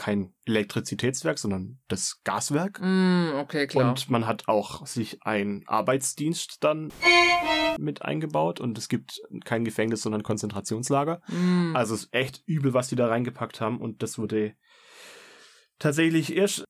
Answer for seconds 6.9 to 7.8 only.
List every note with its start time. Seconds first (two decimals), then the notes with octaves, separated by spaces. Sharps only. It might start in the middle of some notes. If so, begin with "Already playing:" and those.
7.02 F4 C#7
7.43 D#4 E5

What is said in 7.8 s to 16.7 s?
mit eingebaut und es gibt kein Gefängnis, sondern Konzentrationslager. Mm. Also es ist echt übel, was die da reingepackt haben und das wurde tatsächlich erst